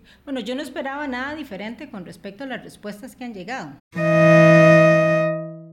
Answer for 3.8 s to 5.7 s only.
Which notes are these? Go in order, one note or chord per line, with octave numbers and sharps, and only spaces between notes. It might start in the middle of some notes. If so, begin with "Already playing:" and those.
E3 D#5